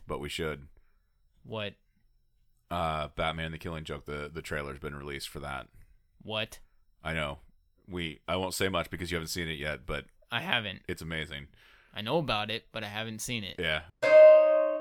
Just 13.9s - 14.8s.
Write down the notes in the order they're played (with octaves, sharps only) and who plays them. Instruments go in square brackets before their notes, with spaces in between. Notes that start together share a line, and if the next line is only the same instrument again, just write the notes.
[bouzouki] D#4 C5 C#5 D#5